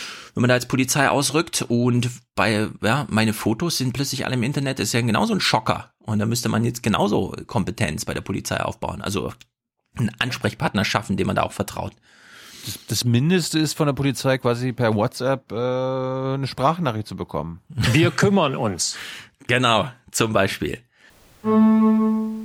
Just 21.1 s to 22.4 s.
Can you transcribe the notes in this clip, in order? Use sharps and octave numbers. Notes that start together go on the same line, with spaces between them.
A3